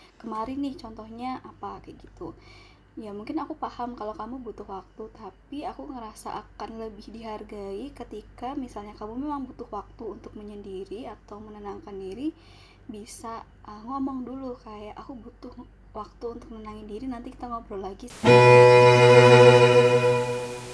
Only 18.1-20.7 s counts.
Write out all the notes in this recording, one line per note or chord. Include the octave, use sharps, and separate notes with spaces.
B2 B4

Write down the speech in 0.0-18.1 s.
kemarin nih contohnya apa? Kayak gitu. Ya mungkin aku paham kalau kamu butuh waktu tapi aku ngerasa akan lebih dihargai ketika misalnya kamu memang butuh waktu untuk menyendiri atau menenangkan diri bisa uh, ngomong dulu kayak aku butuh waktu untuk menenangin diri nanti kita ngobrol lagi